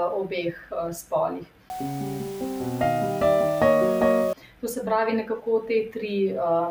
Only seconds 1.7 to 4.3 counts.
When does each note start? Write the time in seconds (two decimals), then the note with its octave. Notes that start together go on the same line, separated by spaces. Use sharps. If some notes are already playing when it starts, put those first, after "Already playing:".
Already playing: F#5
1.80 C#3
2.00 G3
2.20 G3
2.41 C4
2.60 B2
2.81 D#3 D#5 F5
3.01 G3
3.21 D#3 D5 E5
3.40 D#3
3.61 A#3 C#5 D#5
3.81 F#3
4.01 A#3 C#5 D#5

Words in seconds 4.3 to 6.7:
To se pravi, nekako te tri